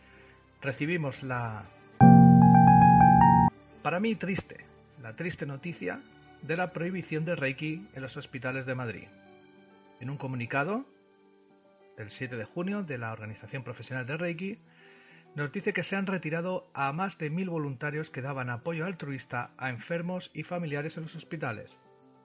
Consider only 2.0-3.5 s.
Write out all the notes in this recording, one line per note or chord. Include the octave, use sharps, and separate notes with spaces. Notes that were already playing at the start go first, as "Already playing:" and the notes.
C3 F3 A#3 G5
G#5
G5
G#5
G#5
G5
A#5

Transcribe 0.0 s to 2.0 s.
recibimos la